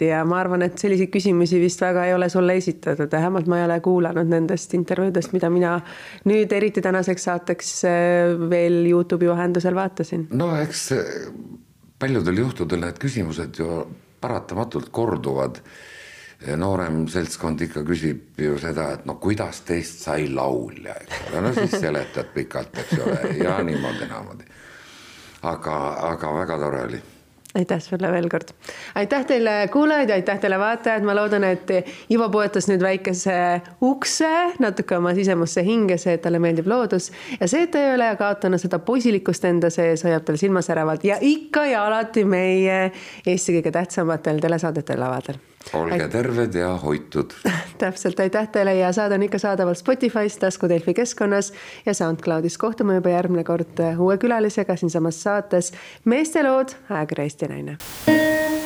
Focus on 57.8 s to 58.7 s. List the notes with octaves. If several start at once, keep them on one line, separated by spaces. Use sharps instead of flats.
D#4